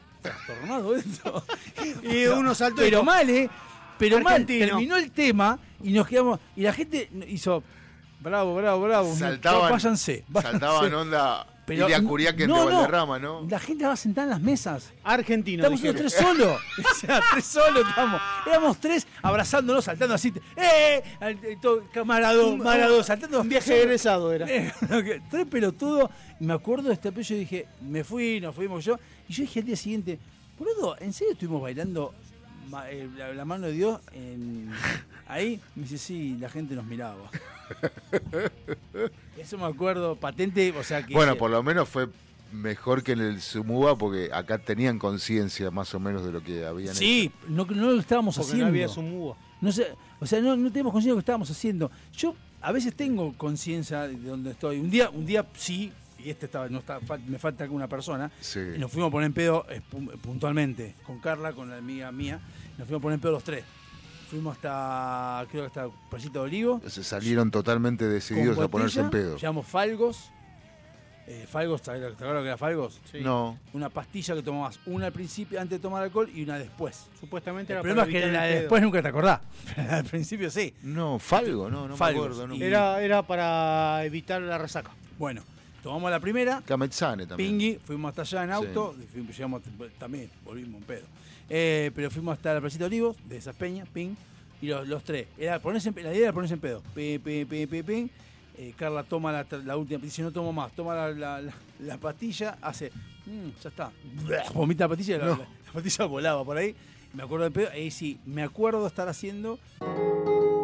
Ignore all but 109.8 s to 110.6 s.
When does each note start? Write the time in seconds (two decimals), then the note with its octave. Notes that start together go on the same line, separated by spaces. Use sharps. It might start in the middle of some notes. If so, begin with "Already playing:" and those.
109.81 F2 D#3 F#4
109.96 G#4
110.26 G#4
110.41 G#4